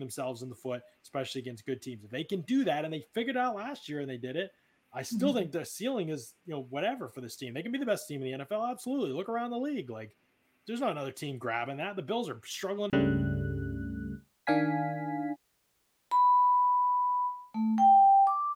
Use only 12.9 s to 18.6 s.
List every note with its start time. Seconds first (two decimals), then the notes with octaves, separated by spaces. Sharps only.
12.93 C#2 G2 C#3 G3 A3 F#6
14.47 D#3 D4 F5 G#5 B6
16.11 B5
17.54 A3
17.78 G5
18.27 D6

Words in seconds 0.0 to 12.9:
themselves in the foot, especially against good teams. If they can do that, and they figured it out last year and they did it, I still Mhm. think the ceiling is you know whatever for this team. They can be the best team in the NFL. Absolutely. Look around the league. Like there's not another team grabbing that. The Bills are struggling